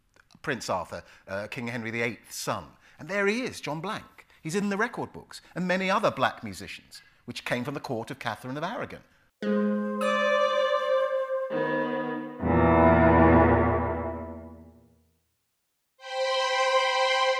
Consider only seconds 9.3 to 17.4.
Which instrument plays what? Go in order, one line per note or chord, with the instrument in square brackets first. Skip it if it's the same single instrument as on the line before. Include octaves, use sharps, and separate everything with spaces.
[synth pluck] G#3 [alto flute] C5
[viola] D5 D6 [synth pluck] D#6
[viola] D#3 B3
[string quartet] E2 A#2 E3
[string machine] C5 G5 B5 C6